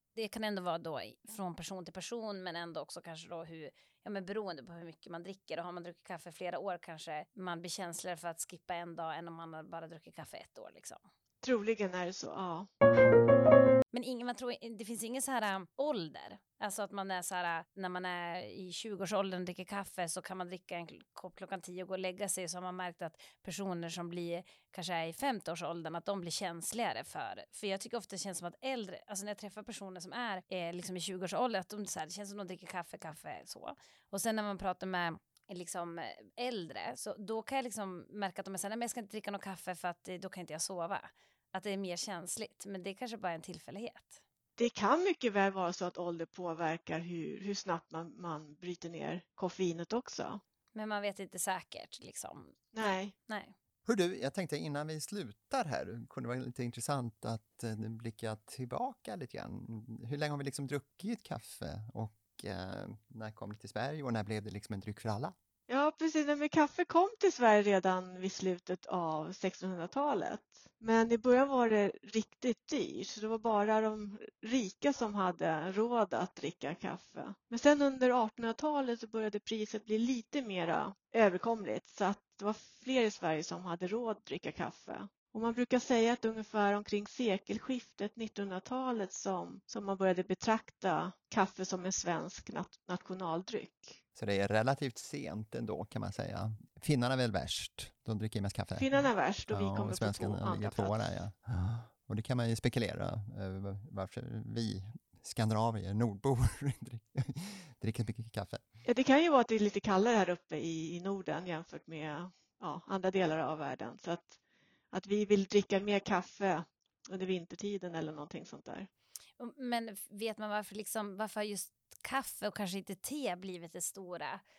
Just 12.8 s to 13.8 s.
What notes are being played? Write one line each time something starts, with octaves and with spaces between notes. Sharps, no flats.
A#2 C#5
C5
A#2
A#4
C4 C#5
D#5
C4 C#5
C5